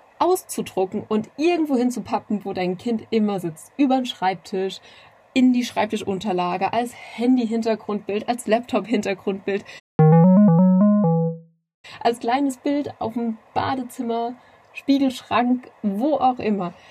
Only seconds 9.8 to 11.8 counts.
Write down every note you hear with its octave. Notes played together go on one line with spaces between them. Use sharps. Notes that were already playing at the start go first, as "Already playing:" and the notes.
D#3
E3
F#3
G#3
E3
F#3
G#3
E3